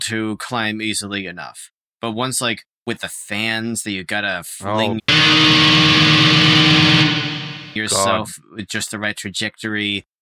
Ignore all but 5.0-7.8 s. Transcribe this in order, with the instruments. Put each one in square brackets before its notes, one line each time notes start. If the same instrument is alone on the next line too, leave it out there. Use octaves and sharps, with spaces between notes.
[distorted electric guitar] D3 D#3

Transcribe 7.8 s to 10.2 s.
yourself with just the right trajectory,